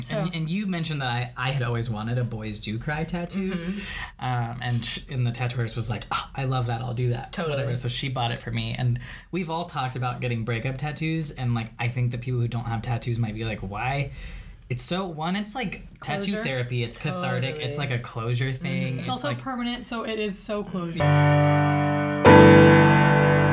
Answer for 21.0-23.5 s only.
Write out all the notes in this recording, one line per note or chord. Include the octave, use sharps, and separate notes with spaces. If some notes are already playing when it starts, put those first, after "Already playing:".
Already playing: G2 D3 D5
G1 G2 E3 A3 B4